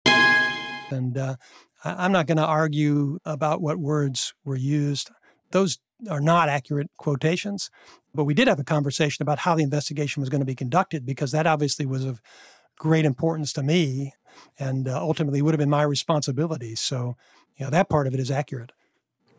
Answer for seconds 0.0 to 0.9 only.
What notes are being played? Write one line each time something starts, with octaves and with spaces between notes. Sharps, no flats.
G#5 C6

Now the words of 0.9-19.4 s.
And uh, I'm not going to argue about what words were used. Those are not accurate quotations, but we did have a conversation about how the investigation was going to be conducted because that obviously was of great importance to me and uh, ultimately would have been my responsibility. So, you know, that part of it is accurate.